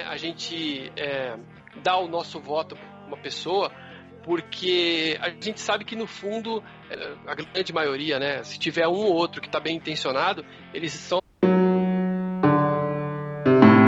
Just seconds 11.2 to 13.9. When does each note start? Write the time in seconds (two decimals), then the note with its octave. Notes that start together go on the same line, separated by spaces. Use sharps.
11.43 F#3
12.43 D3
13.46 C3
13.62 A2